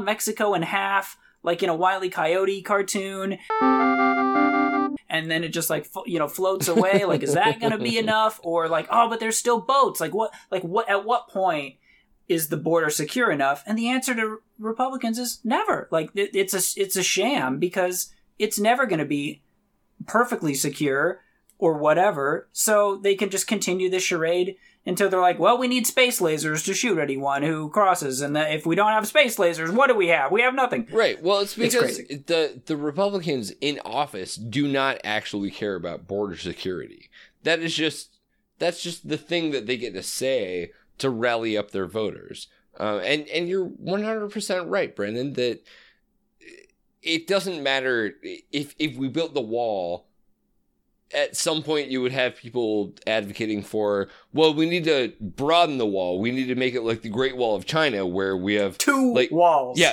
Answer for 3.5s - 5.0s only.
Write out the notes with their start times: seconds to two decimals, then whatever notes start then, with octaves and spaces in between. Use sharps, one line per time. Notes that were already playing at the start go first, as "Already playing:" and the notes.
Already playing: A4
3.61 C4 G4
3.79 F5
3.98 G4
4.16 G4
4.35 D4 F5
4.53 G4
4.72 G4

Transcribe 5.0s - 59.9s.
and then it just like you know floats away. Like, is that going to be enough? Or like, oh, but there's still boats. Like, what? Like, what? At what point is the border secure enough? And the answer to Republicans is never. Like, it, it's a it's a sham because it's never going to be perfectly secure or whatever. So they can just continue this charade until they're like, well, we need space lasers to shoot anyone who crosses. And if we don't have space lasers, what do we have? We have nothing. Right. Well, it's It's because crazy. the the Republicans in office do not actually care about border security. That is just that's just the thing that they get to say to rally up their voters. Uh, and and you're 100 percent right, Brendan. That it doesn't matter if if we built the wall at some point you would have people advocating for, well, we need to broaden the wall. We need to make it like the Great Wall of China, where we have Two like walls. yeah,